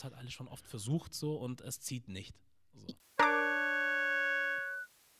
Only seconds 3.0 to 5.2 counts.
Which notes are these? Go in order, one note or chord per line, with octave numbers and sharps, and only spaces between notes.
D4 A#4 C#5 D6 F#6